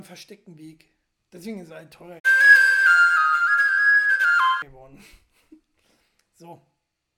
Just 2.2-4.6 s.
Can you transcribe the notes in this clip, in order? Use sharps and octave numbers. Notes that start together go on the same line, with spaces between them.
G6
G#6
G6
F6
D#6
F6
G#6
G#6
G6
G#6
G6
G6
F6
C6